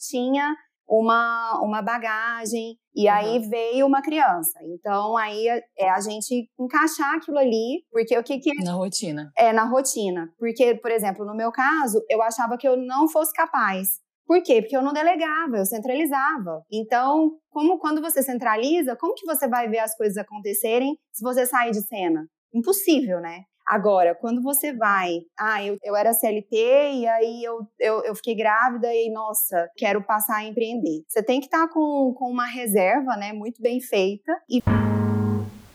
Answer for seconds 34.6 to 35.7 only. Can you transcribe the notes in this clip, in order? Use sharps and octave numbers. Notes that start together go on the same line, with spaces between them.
G#2 A#3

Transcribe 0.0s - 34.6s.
tinha uma, uma bagagem, e uhum. aí veio uma criança. Então, aí é a gente encaixar aquilo ali, porque o que que... Na rotina. É, na rotina. Porque, por exemplo, no meu caso, eu achava que eu não fosse capaz. Por quê? Porque eu não delegava, eu centralizava. Então, como quando você centraliza, como que você vai ver as coisas acontecerem se você sair de cena? Impossível, né? Agora, quando você vai, ah, eu, eu era CLT e aí eu, eu, eu fiquei grávida e, nossa, quero passar a empreender. Você tem que estar tá com, com uma reserva, né, muito bem feita e